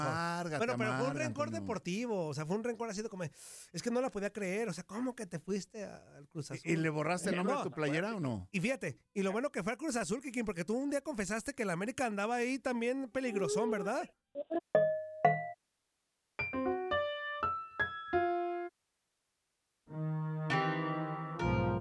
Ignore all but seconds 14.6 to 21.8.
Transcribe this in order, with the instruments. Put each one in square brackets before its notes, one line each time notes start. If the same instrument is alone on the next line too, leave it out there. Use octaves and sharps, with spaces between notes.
[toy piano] D#5
F5
[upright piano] D7
C4
F#4
D5
E6
G#6
F4
[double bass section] D#3
[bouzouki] E3 C4 G4
[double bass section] B1 G#2 F3 [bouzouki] A#4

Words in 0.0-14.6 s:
amarga, Bueno, te pero fue un rencor Antonio. deportivo. O sea, fue un rencor así de como. Es que no la podía creer. O sea, ¿cómo que te fuiste al Cruz Azul? ¿Y le borraste el nombre No. de tu playera o no? Y fíjate, y lo bueno que fue al Cruz Azul, Kikín, porque tú un día confesaste que el América andaba ahí también peligrosón, ¿verdad?